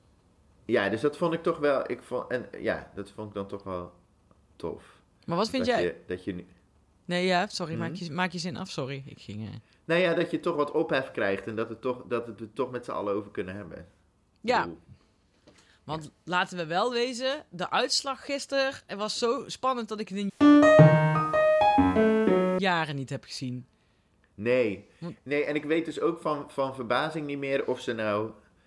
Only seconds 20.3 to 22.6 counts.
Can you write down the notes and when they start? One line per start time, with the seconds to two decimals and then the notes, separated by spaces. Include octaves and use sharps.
20.41 D4
20.62 D#5
20.79 D#3
21.15 D#6
21.33 D#5
21.61 G#5
21.78 F#2
21.96 A3
22.27 F#3